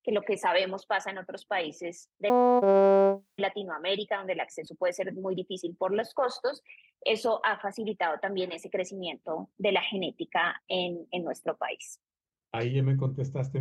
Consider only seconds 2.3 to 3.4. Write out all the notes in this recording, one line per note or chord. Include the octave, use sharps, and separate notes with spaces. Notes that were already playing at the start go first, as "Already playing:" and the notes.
Already playing: B3
G3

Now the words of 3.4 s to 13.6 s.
Latinoamérica, donde el acceso puede ser muy difícil por los costos. Eso ha facilitado también ese crecimiento de la genética en, en nuestro país. Ahí ya me contestaste